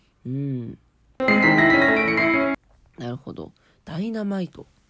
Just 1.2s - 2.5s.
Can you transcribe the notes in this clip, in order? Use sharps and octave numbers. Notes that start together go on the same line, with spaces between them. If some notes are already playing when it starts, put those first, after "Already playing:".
Already playing: C4
G#3 C7
D#3 B6
E4 A#6
C#4 B6
A#6
A3
D7
E3 C#7
E4 C7
C#4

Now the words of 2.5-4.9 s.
なるほどダイナマイト